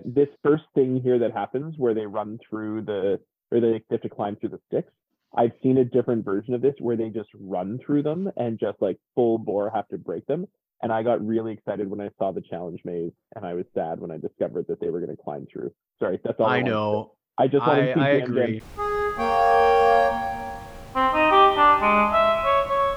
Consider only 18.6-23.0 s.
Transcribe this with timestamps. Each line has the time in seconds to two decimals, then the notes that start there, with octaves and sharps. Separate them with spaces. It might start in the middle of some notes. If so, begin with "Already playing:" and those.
18.78 G#4
19.18 A#3 C#5 G5
20.96 C4
21.14 D#4
21.31 G4
21.56 D4
21.82 G#3
22.13 E5
22.45 C#5
22.69 C#5